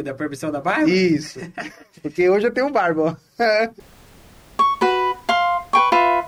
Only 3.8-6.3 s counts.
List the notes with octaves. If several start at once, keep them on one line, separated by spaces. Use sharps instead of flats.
C#6
F#4 B4 B5
F5 C6
B4 G5 C#6
F4 B4 E5